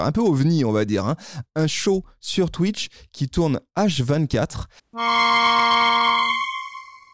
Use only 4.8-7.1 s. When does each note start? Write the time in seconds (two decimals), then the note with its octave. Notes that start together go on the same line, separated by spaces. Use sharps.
4.96 A#3 C6 C#6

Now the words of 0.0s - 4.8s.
un peu ovni, on va dire. hein. Un show sur Twitch qui tourne H24